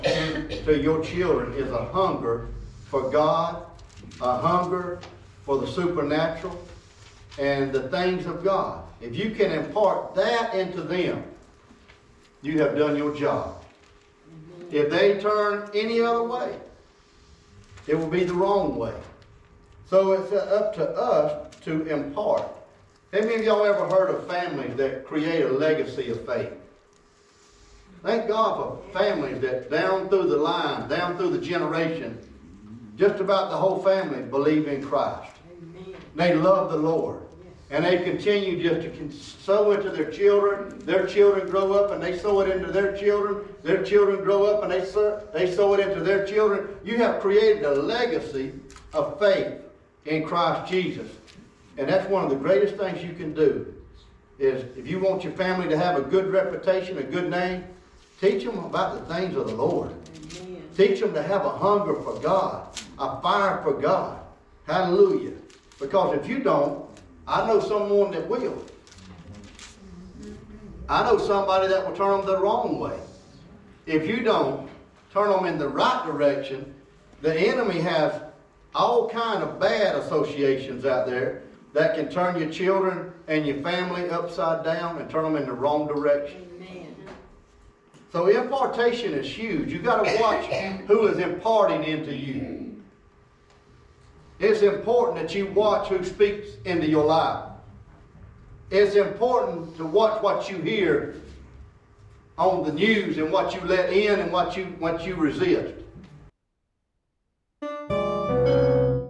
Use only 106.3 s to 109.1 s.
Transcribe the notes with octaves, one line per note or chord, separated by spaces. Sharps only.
D4
D2 F3 G3 G#3 D5
C2 C3 F3 B3
C#4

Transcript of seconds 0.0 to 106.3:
to your children is a hunger for God, a hunger for the supernatural, and the things of God. If you can impart that into them, you have done your job. If they turn any other way, it will be the wrong way. So it's uh, up to us to impart. How many of y'all ever heard of families that create a legacy of faith? Thank God for families that down through the line, down through the generation, just about the whole family believe in Christ. Amen. They love the Lord. And they continue just to sow it into their children. Their children grow up and they sow it into their children. Their children grow up and they sow, they sow it into their children. You have created a legacy of faith in Christ Jesus. And that's one of the greatest things you can do is if you want your family to have a good reputation, a good name, teach them about the things of the Lord. Amen. Teach them to have a hunger for God, a fire for God. Hallelujah. Because if you don't, I know someone that will. I know somebody that will turn them the wrong way. If you don't turn them in the right direction, the enemy has all kind of bad associations out there that can turn your children and your family upside down and turn them in the wrong direction. Amen. So impartation is huge. You got to watch who is imparting into you. It's important that you watch who speaks into your life. It's important to watch what you hear on the news and what you let in and what you what you resist.